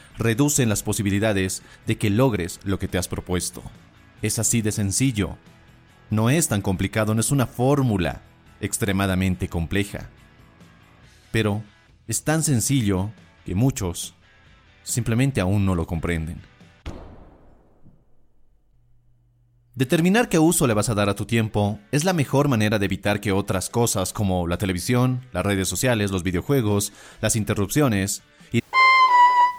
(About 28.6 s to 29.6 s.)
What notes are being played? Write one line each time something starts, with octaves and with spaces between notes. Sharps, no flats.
C6
B5